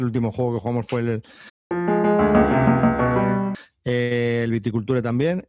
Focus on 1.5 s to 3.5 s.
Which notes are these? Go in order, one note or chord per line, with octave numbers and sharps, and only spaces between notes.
F3
G#3
G#3
D2
C#2
C3
C#2
C#2
B2
G3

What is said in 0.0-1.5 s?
El último juego que jugamos fue